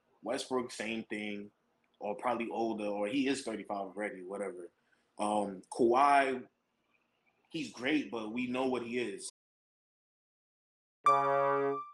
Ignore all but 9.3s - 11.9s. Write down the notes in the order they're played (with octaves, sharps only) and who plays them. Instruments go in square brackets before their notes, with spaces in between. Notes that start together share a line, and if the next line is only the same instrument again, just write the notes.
[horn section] C#3 [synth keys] D6